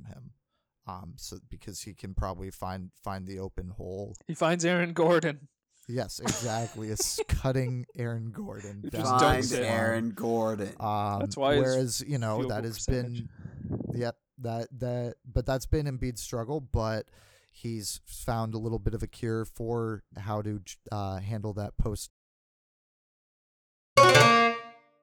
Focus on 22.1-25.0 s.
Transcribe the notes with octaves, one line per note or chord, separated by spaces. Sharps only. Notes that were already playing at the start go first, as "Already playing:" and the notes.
C#4
F#4
C4
D3
A#3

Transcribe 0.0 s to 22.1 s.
him. Um, so because he can probably find find the open hole He finds Aaron Gordon. Yes, exactly. It's cutting Aaron Gordon. Who just the Find dunks it. Aaron Gordon. Um, That's why whereas you know field that goal has been, yep, that that, but that's been Embiid's struggle. But he's found a little bit of a cure for how to uh, handle that post